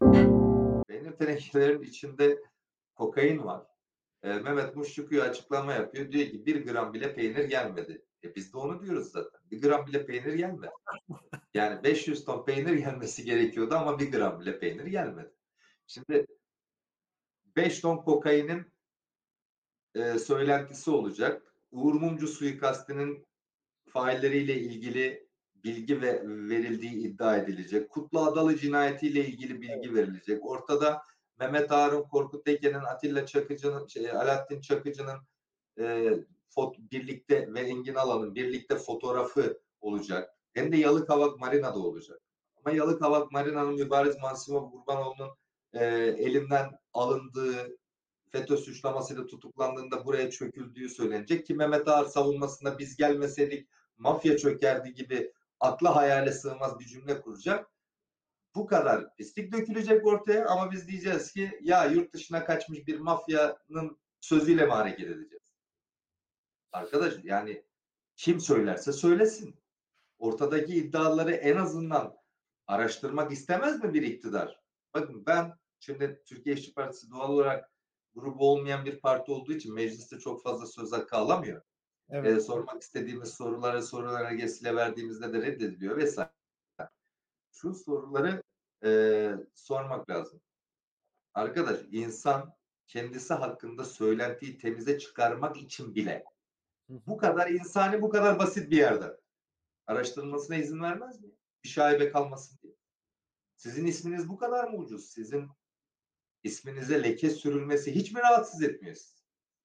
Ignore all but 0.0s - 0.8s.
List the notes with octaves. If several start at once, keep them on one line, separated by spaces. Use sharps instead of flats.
C2 A#2 G3 C4 G4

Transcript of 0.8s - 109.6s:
Peynir tenekelerinin içinde kokain var. E, Mehmet Muş çıkıyor açıklama yapıyor. Diyor ki bir gram bile peynir gelmedi. E biz de onu diyoruz zaten. Bir gram bile peynir gelmedi. Yani 500 ton peynir gelmesi gerekiyordu ama bir gram bile peynir gelmedi. Şimdi 5 ton kokainin e, söylentisi olacak. Uğur Mumcu suikastinin failleriyle ilgili bilgi ve verildiği iddia edilecek. Kutlu Adalı cinayetiyle ilgili bilgi verilecek. Ortada Mehmet Harun, Korkut Ege'nin, Atilla Çakıcı'nın, şey, Alaaddin Çakıcı'nın e, fot, birlikte ve Engin Alan'ın birlikte fotoğrafı olacak. Hem de Yalıkavak Marina'da olacak. Ama Yalıkavak Marina'nın mübariz Mansimo Kurbanoğlu'nun e, elinden alındığı FETÖ suçlamasıyla tutuklandığında buraya çöküldüğü söylenecek ki Mehmet Ağar savunmasında biz gelmeseydik mafya çökerdi gibi akla hayale sığmaz bir cümle kuracak. Bu kadar pislik dökülecek ortaya ama biz diyeceğiz ki ya yurt dışına kaçmış bir mafyanın sözüyle mi hareket edeceğiz? Arkadaş yani kim söylerse söylesin. Ortadaki iddiaları en azından araştırmak istemez mi bir iktidar? Bakın ben şimdi Türkiye İşçi Partisi doğal olarak grubu olmayan bir parti olduğu için mecliste çok fazla söz hakkı alamıyor. Evet. Ee, sormak istediğimiz sorulara sorulara önergesiyle verdiğimizde de reddediliyor vesaire. Şu soruları e, sormak lazım. Arkadaş insan kendisi hakkında söylentiyi temize çıkarmak için bile bu kadar insani bu kadar basit bir yerde araştırılmasına izin vermez mi? Bir şaibe kalmasın diye. Sizin isminiz bu kadar mı ucuz? Sizin isminize leke sürülmesi hiç mi rahatsız etmiyor sizi?